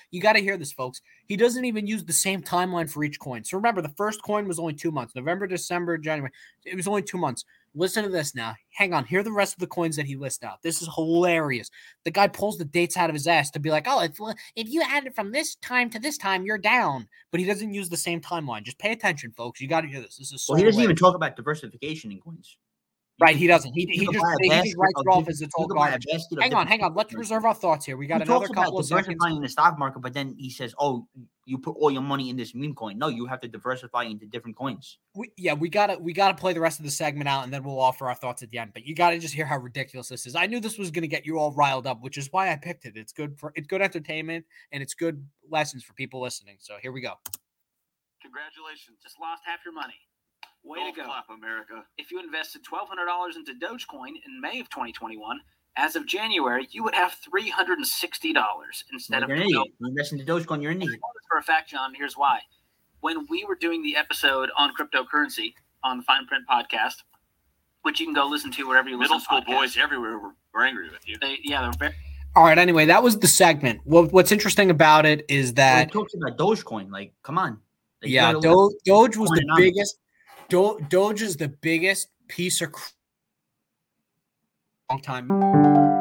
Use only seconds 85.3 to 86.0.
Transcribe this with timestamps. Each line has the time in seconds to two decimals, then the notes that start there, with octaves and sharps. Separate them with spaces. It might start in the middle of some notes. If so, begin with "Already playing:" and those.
Already playing: G3
85.41 G5
85.53 D3
85.64 F#5
85.75 F5